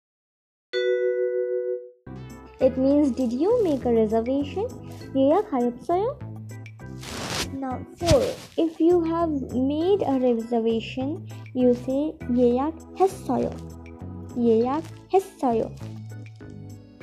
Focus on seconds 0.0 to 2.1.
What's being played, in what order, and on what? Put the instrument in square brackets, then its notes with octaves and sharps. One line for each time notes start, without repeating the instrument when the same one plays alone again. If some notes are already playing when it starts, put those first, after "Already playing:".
[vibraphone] F#4 B4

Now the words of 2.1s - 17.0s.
it means did you make a reservation? Yeyak hayatsoyo now four if you have made a reservation you say yeyak 했어요 yeyak 했어요